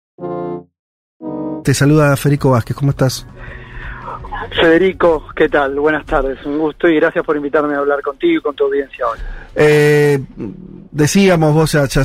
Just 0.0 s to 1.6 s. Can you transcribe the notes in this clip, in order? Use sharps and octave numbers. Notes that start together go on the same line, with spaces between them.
F2 D3 F3 C4 F4
D#2 D3 G3 B3 D#4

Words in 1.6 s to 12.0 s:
Te saluda Federico Vázquez, ¿cómo estás? Federico, ¿qué tal? Buenas tardes, un gusto y gracias por invitarme a hablar contigo y con tu audiencia hoy. Eh, decíamos, vos ya,